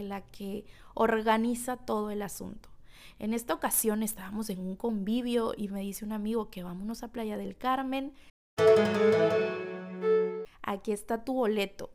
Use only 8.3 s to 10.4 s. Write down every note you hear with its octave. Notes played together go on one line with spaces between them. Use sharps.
E3 A4
F#3
G#3
F#3
G#3 A4
E3
F#3
A4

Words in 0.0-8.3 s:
la que organiza todo el asunto. En esta ocasión estábamos en un convivio y me dice un amigo que vámonos a Playa del Carmen,